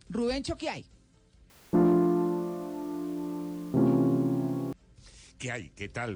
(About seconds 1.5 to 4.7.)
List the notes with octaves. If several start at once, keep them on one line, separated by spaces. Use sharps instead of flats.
F3 A3 D4 F4
C3 E3 A3 C#4 F4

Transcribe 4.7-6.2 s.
¿Qué hay? ¿Qué tal?